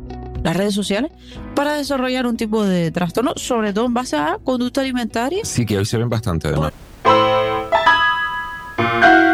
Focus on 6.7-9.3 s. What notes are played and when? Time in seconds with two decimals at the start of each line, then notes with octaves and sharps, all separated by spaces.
7.05 A2 C5 B5 E6
7.72 E5 A5
7.86 B5 D#6 E6 G#6
8.78 A#2
9.02 E4 F#4 F5 F#6 G6